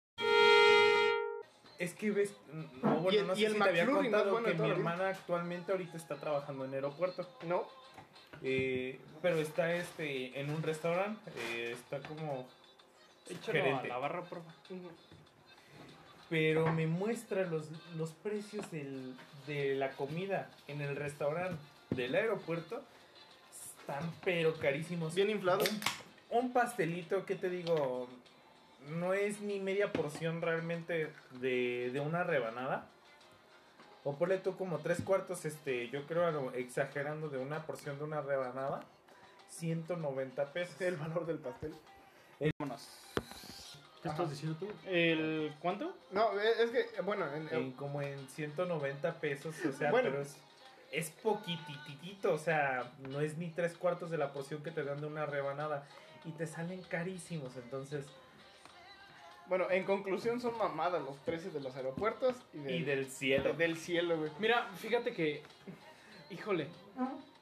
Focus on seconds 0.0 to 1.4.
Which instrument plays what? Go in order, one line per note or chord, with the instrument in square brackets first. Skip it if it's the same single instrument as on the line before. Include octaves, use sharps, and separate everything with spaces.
[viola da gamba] G#4 A#4